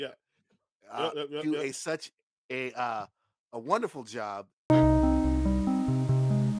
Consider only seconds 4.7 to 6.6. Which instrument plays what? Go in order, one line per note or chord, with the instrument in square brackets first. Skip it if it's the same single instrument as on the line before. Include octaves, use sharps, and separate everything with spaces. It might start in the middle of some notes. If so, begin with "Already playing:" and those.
Already playing: [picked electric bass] C3 [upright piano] D#4
[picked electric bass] C2
C4
C2
G3
C4
C3
C3
G#3